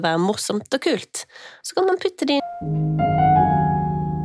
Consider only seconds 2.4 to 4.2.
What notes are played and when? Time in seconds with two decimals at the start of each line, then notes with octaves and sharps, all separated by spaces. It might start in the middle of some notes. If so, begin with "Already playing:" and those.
Already playing: F5
2.61 G#1 G#2 D#3 G#3
2.99 G#1 F#2 C#3 F5
3.18 F#5
3.36 D#2 C#3 F#3 G#5